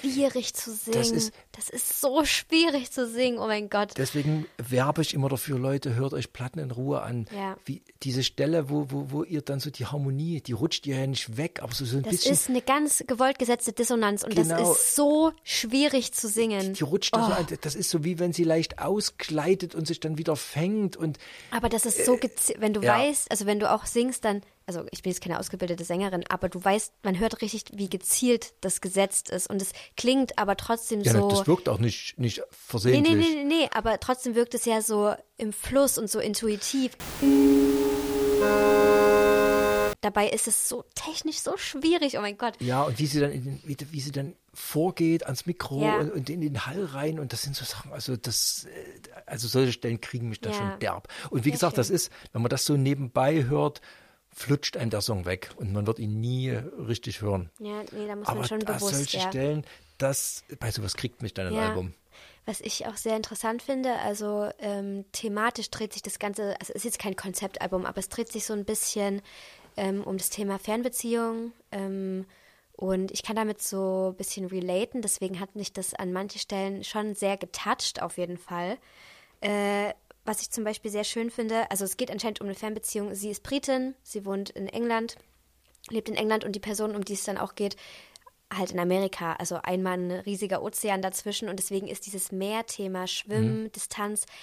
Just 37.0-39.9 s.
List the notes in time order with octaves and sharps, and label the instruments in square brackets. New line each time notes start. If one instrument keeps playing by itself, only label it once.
[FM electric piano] C#4 [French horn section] D4 G#4
[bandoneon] G#3 C5